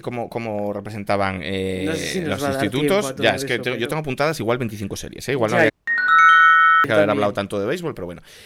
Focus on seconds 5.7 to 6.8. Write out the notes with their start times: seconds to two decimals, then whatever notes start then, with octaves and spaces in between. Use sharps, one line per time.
5.87 A#6
5.98 F#6
6.08 E6
6.19 C#7
6.29 G7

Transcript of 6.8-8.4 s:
yo que haber hablado tanto de béisbol, pero bueno.